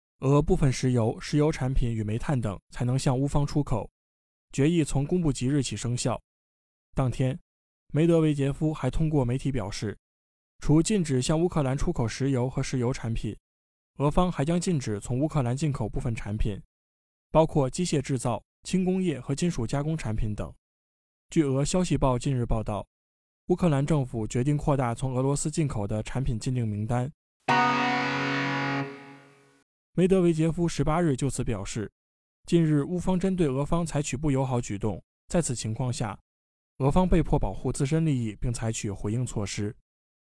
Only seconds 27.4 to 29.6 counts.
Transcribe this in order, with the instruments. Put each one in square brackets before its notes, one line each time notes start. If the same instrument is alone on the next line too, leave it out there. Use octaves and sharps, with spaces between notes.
[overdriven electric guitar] C#3 F#4 [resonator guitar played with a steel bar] B3 [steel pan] F#5 A#5 C#6